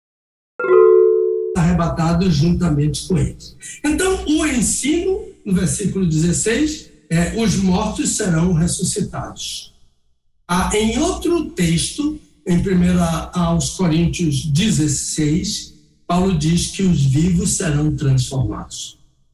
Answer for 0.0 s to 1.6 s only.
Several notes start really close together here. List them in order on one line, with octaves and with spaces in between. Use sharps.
B4 G4 F#4 A4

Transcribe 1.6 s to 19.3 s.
arrebatados juntamente com eles. Então, o ensino, no versículo 16, é: os mortos serão ressuscitados. Ah, em outro texto, em 1 aos Coríntios 16, Paulo diz que os vivos serão transformados